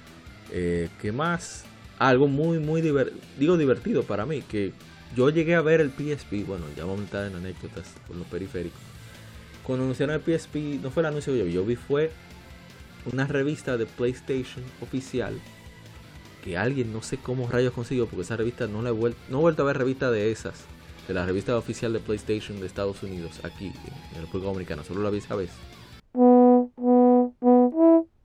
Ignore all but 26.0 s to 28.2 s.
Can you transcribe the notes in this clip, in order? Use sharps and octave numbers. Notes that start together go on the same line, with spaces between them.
B3
B3
B3
E4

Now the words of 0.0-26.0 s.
Eh, ¿Qué más? Algo muy, muy digo divertido para mí, que yo llegué a ver el PSP, bueno, ya vamos a entrar en anécdotas con los periféricos. Cuando anunciaron el PSP, no fue el anuncio que yo vi, yo vi fue una revista de PlayStation oficial que alguien no sé cómo rayos consiguió, porque esa revista no la he vuelto, no he vuelto a ver revista de esas de la revista oficial de PlayStation de Estados Unidos, aquí en el República Dominicana, solo la vi esa vez.